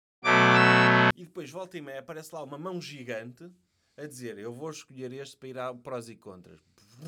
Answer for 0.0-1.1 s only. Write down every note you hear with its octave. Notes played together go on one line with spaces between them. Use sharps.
B2 F#3 A3 D6
E6